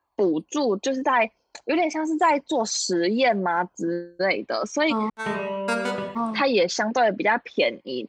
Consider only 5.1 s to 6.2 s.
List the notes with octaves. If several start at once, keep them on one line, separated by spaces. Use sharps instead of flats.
A3
G#3
G3
A#3
B3
G3